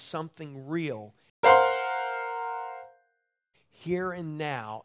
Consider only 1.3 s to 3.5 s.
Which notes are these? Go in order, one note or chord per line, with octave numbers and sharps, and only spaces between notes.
A#4 C5 F5 F#5 C6